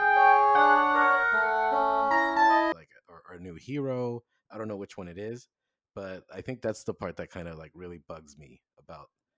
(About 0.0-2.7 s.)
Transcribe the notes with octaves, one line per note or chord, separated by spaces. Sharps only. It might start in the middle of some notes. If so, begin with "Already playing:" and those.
Already playing: G#4 G5
C#5
D4 F#5
A#4
A3
C#4
E4 A#5
A5
D#5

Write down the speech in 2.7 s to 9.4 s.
like a, or, or a new hero. I don't know which one it is, but I think that's the part that kind of like really bugs me about